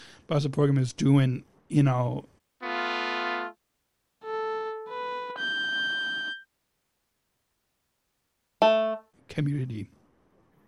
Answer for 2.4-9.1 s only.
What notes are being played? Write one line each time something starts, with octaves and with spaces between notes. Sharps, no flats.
A3 B3 F4
A4
B4
G6
A3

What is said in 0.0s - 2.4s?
Ambassador program is doing in our